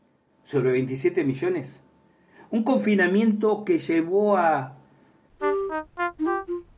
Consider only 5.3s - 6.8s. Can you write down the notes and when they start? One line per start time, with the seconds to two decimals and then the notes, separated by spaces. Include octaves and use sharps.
5.41 D4 G4
5.70 D#4
5.98 F4
6.19 D#4
6.26 F4 G4
6.48 F4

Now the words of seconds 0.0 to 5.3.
sobre 27 millones. Un confinamiento que llevó a